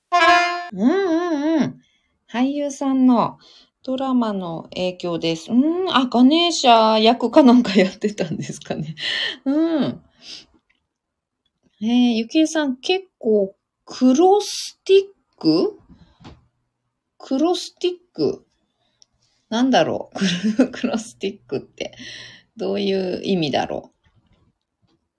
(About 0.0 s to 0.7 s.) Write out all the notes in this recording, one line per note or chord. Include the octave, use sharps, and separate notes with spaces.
F4
E4
F4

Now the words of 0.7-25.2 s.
うんうんうん。俳優さんのドラマの影響です。うん、あ、ガネーシャ役かなんかやってたんですかね。うん。えー、ゆきえさん結構クロスティック？クロスティック？なんだろう？クロスティックってどういう意味だろう？